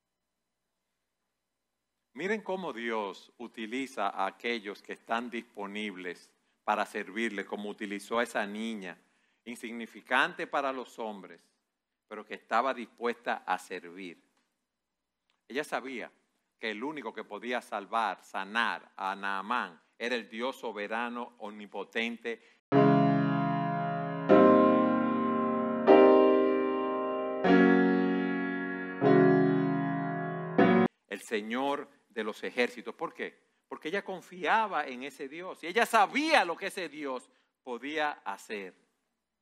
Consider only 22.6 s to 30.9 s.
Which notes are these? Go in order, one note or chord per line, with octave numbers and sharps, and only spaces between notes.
C#3 E3 G#3
A#2 G3 C4 D#4
C4 D#4 G4 A#4 D5
F#3 A#3 C#4
C#3 E3 G#3 C#4 F#4
A#2 F#3 B3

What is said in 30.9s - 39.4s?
el Señor de los ejércitos. ¿Por qué? Porque ella confiaba en ese Dios y ella sabía lo que ese Dios podía hacer.